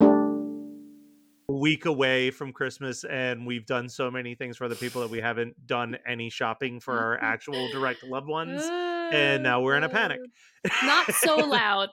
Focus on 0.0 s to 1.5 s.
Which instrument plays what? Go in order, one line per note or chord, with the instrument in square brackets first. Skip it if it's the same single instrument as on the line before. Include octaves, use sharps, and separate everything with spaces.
[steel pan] A3 D4 G4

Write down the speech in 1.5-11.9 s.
week away from Christmas and we've done so many things for other people that we haven't done any shopping for our actual direct loved ones and now we're in a panic. Not so loud,